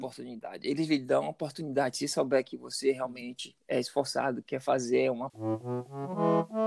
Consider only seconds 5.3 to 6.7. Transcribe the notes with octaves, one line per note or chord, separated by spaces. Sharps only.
A2
B2
C#3
F#3
E3 G#3
A3